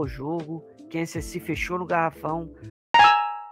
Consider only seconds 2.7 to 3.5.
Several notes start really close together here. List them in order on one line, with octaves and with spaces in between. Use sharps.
A#5 G#5 E6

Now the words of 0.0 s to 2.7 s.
o jogo. Kansas se fechou no garrafão,